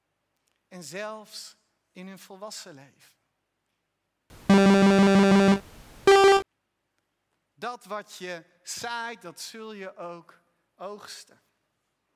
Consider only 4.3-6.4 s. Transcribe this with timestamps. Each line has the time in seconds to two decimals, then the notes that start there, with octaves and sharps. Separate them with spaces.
4.50 G3
6.07 G4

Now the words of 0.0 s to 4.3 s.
En zelfs in hun volwassen leven.